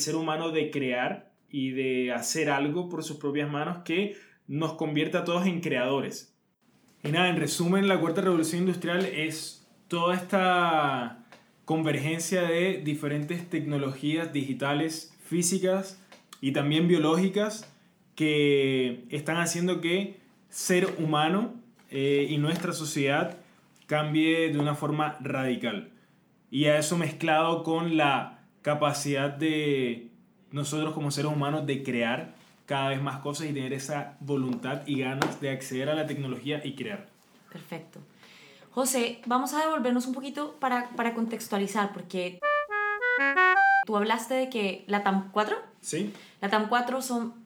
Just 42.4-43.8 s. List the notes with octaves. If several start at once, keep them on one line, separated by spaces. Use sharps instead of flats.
D5
G#4
B4
C#4
F#4
G5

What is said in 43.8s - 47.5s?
tú hablaste de que la TAM 4, Sí. la TAM 4 son